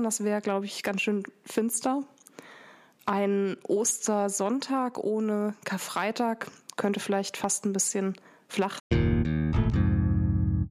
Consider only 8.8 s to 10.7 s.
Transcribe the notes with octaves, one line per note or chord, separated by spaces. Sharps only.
F#1 D#2 A#2
D#2
D#1 G#1 A#2 A3
C2 F2 G#2